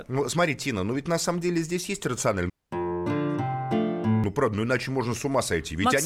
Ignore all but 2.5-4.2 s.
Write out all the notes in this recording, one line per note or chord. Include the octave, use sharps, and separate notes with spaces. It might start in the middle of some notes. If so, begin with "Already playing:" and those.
F2
D3 F3 D4
C3
F3 A3 D4 F4
A2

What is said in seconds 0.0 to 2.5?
Э, Ну, смотри, Тина, ну ведь на самом деле здесь есть рационально.